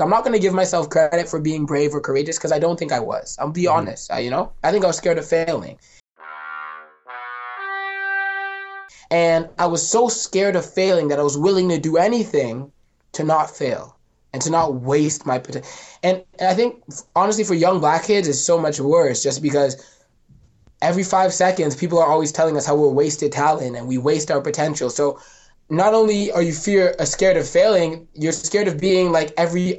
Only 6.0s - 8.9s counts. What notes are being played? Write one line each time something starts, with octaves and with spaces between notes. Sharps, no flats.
D#2
B2
G4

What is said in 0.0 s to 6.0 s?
I'm not going to give myself credit for being brave or courageous because I don't think I was. I'll be mm-hmm. honest, I, you know? I think I was scared of failing.